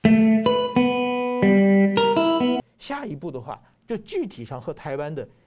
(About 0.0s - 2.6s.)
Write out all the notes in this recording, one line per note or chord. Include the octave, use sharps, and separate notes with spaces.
A3
B4
B3
G3
A#4
E4
B3